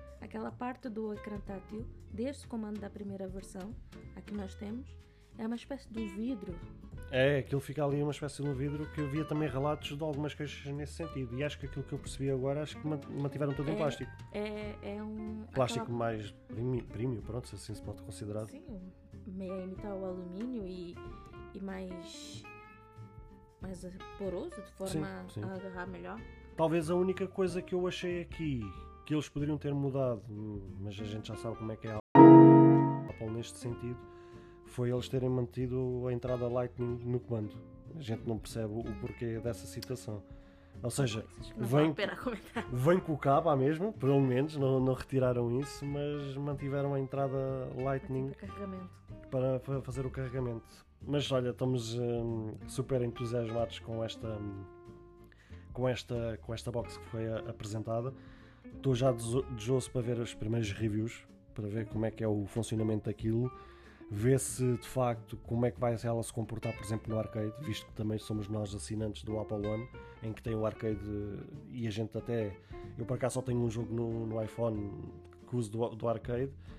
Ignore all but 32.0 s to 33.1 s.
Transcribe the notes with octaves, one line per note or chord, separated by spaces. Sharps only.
C#3 E3 A#3 E4 A#5